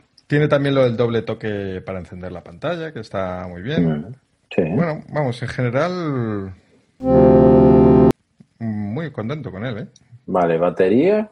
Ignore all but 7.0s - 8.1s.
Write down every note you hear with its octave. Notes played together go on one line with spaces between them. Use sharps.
D2 C3 F3 C4